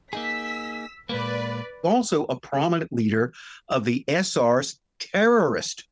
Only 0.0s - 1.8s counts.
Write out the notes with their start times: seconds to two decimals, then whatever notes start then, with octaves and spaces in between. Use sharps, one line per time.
0.13 A#3 D#4 G#4 E6 B6
1.09 A#2 G#3 A#3 B4 D5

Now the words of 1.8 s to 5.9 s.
also a prominent leader of the SR's terrorist